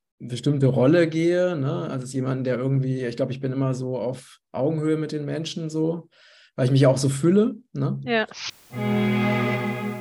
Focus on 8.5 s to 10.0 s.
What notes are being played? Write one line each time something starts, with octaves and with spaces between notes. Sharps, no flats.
B2 G#3 G#4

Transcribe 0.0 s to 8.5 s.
bestimmte Rolle gehe, ne? Also als jemand, der irgendwie, ich glaube, ich bin immer so auf Augenhöhe mit den Menschen so, weil ich mich auch so fühle, ne? Ja.